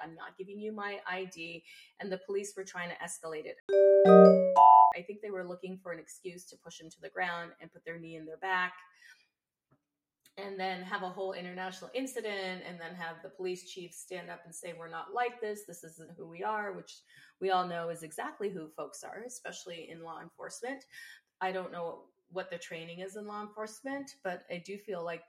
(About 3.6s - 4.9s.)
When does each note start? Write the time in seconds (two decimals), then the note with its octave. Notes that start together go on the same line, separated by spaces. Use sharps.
3.69 G4 D5
4.05 F#3 G4 A#4 D5 D#5 D#6
4.25 C#5
4.56 F5 F#5 A5 B5